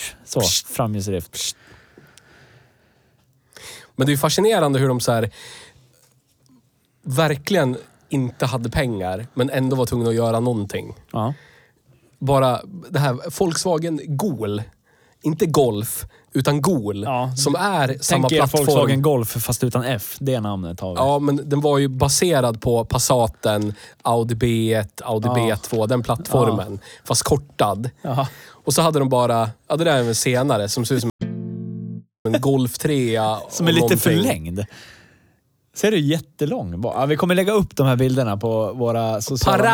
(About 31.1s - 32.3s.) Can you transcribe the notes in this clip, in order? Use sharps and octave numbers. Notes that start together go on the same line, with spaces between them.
A#2 F3 A3